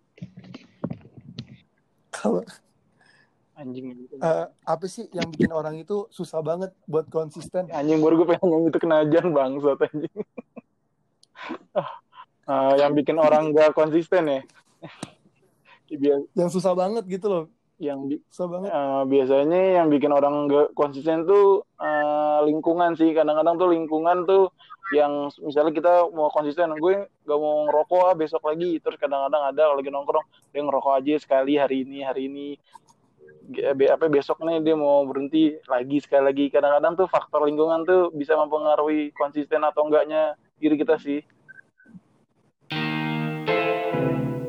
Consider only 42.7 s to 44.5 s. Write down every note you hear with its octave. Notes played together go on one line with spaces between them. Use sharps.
D#3 A#3
E3 A4 C5 F5
D2 C3 B4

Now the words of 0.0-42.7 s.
Kalau Anjing. eh, apa sih yang bikin orang itu susah banget buat konsisten? Anjing baru gue pengen ngomong itu kenajan bangsat anjing. Ah, yang bikin orang gak konsisten ya. Biar- Yang susah banget gitu loh. yang bi- Susah banget. eh, biasanya yang bikin orang gak konsisten tuh eh, lingkungan sih. Kadang-kadang tuh lingkungan tuh yang misalnya kita mau konsisten, gue gak mau ngerokok ah, besok lagi. Terus kadang-kadang ada kalau lagi nongkrong dia ngerokok aja sekali hari ini hari ini. Apa besok nih dia mau berhenti lagi sekali lagi. Kadang-kadang tuh faktor lingkungan tuh bisa mempengaruhi konsisten atau enggaknya diri kita sih.